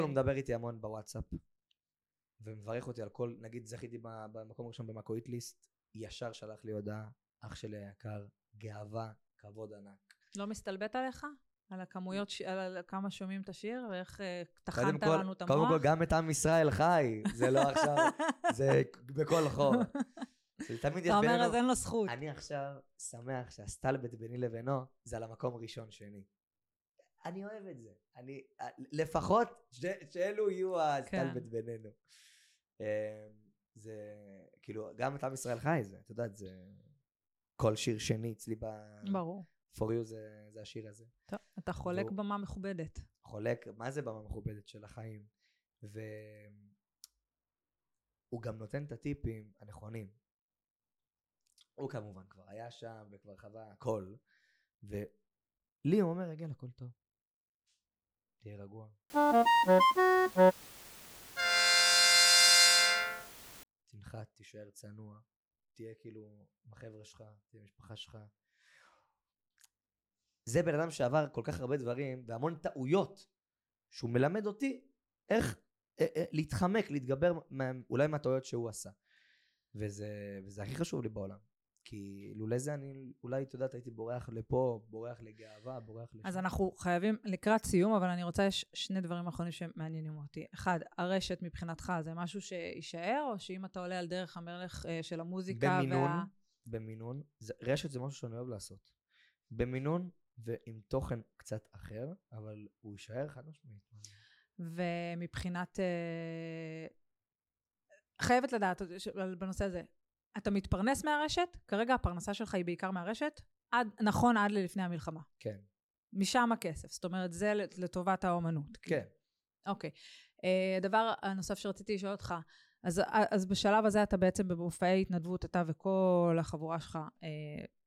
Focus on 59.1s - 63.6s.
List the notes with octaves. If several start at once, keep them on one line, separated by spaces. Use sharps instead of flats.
D4
A#3
A#5
F#3
C6
F#4
F#3
A3 C5 F5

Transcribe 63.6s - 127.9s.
תנחת, תישאר צנוע, תהיה כאילו עם החבר'ה שלך, תהיה עם המשפחה שלך. זה בן אדם שעבר כל כך הרבה דברים והמון טעויות, שהוא מלמד אותי איך אה, אה, להתחמק, להתגבר אולי מהטעויות שהוא עשה. וזה, וזה הכי חשוב לי בעולם. כי לולא זה אני, אולי, את יודעת, הייתי בורח לפה, בורח לגאווה, בורח לשם. אז אנחנו חייבים לקראת סיום, אבל אני רוצה, יש שני דברים אחרונים שמעניינים אותי. אחד, הרשת מבחינתך זה משהו שיישאר, או שאם אתה עולה על דרך המלך אה, של המוזיקה במינון, וה... במינון, זה, רשת זה משהו שאני אוהב לעשות. במינון ועם תוכן קצת אחר, אבל הוא יישאר חד משמעית. ומבחינת... אה, חייבת לדעת בנושא הזה, אתה מתפרנס מהרשת? כרגע הפרנסה שלך היא בעיקר מהרשת? עד, נכון, עד ללפני המלחמה. כן, משם הכסף, זאת אומרת, זה לטובת האומנות. כן. אוקיי. אה, הדבר הנוסף שרציתי לשאול אותך, אז, אז בשלב הזה אתה בעצם במופעי התנדבות, אתה וכל החבורה שלך, אה,